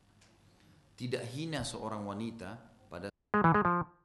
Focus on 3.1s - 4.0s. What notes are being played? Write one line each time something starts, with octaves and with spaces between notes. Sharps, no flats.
G#3
E3
G#3
F3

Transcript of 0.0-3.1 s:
Tidak hina seorang wanita pada